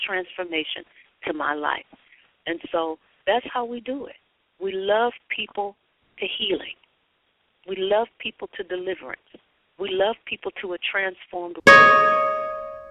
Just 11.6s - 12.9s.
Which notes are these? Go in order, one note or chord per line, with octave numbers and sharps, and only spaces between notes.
C#5 D#5